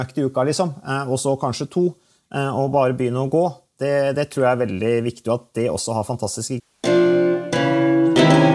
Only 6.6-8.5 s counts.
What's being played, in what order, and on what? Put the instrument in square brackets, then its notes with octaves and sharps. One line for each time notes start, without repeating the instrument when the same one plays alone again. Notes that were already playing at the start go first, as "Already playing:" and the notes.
[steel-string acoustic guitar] C3 F3 D4
C#3 E3
[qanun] C3 D#3 E4 [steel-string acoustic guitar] E3 G#3 D#4
[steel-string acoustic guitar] C#4 G#5